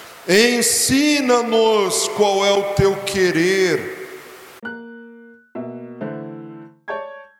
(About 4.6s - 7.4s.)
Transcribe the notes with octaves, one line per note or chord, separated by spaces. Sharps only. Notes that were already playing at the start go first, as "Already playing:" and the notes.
A#3 F#6
B2 A#3 E5
D3 E3 A3 E4 C5
C#5 D5 A5 C#6 G6 G#6